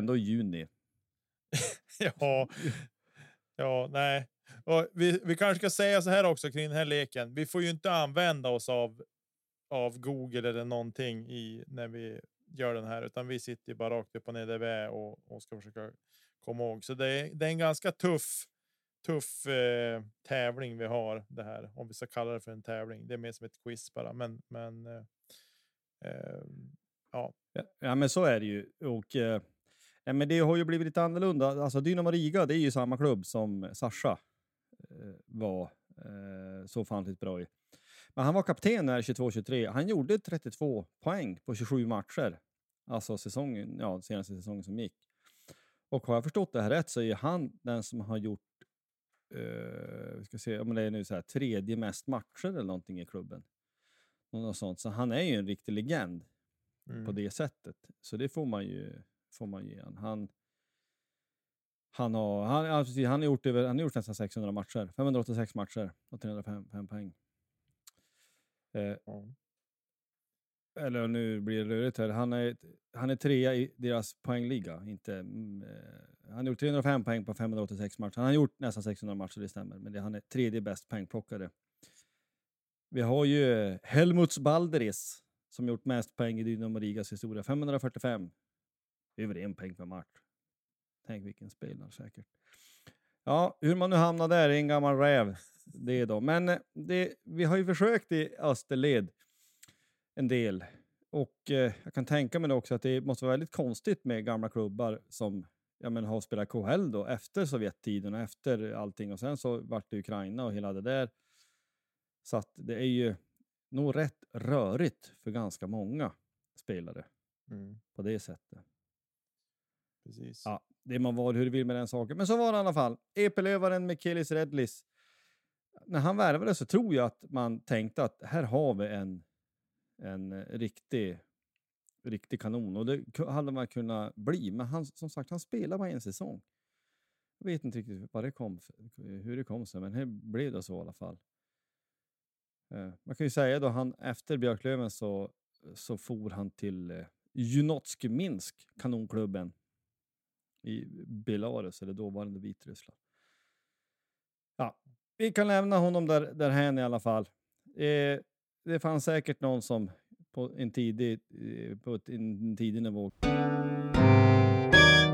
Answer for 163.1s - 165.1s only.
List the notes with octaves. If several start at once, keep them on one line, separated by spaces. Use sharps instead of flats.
D3 B3 C#4 F#5
G#2 C3 F#3 B3 G4 A#4
D#2 D#3 F#3 D5 D6 G#6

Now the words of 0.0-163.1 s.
ändå juni. ja, ja, nej. Och vi, vi kanske ska säga så här också kring den här leken. Vi får ju inte använda oss av av Google eller någonting i när vi gör den här, utan vi sitter ju bara rakt upp och ner där vi är och, och ska försöka komma ihåg. Så det är, det är en ganska tuff, tuff eh, tävling vi har det här, om vi ska kalla det för en tävling. Det är mer som ett quiz bara, men, men eh, eh, ja, Ja, ja, men så är det ju. Och, eh, ja, men det har ju blivit lite annorlunda. Alltså, Dynamo Riga, det är ju samma klubb som Sasha eh, var eh, så ofantligt bra i. Men han var kapten när 22-23. Han gjorde 32 poäng på 27 matcher. Alltså säsongen, ja, senaste säsongen som gick. Och har jag förstått det här rätt så är han den som har gjort vi ska se, om det är nu så här, tredje mest matcher eller någonting i klubben. Något sånt. Så han är ju en riktig legend mm. på det sättet. Så det får man ju, får man ju ge han. han han har, han, precis, han, har gjort över, han har gjort nästan 600 matcher. 586 matcher och 305 fem poäng. Eh, Ja. eller nu blir det rörigt här. Han är, han är trea i deras poängliga. Inte, mm, eh, han har gjort 305 poäng på 586 matcher. Han har gjort nästan 600 matcher, det stämmer. Men det, han är tredje bäst poängplockare. Vi har ju Helmuts Balderis som gjort mest poäng i Dynamo Rigas historia. 545. Över en poäng per match. Tänk vilken spelare säkert. Ja, hur man nu hamnar där är en gammal räv. Det då. Men eh, det, vi har ju försökt i Österled en del. Och eh, jag kan tänka mig också att det måste vara väldigt konstigt med gamla klubbar som ja, men, har spelat KHL då efter Sovjettiden och efter allting. Och sen så vart det Ukraina och hela det där. Så att det är ju nog rätt rörigt för ganska många spelare Mm. på det sättet. Precis. Ja, det man var hur det vill med den saken. Men så var det i alla fall. Epelövaren Mikelis Redlis. När han värvade så tror jag att man tänkte att här har vi en, en riktig, riktig kanon. Och det hade man kunnat bli. Men han, som sagt, han spelade bara en säsong. Jag vet inte riktigt vad det kom, hur det kom sig, men det blev det så i alla fall. Eh, man kan ju säga då han efter Björklöven så, så for han till eh, Junotsk Minsk, kanonklubben i Belarus, eller dåvarande Vitryssland. Ja, vi kan lämna honom där, därhän i alla fall. Eh, det fanns säkert någon som på en tidig, eh, på ett, en tidig nivå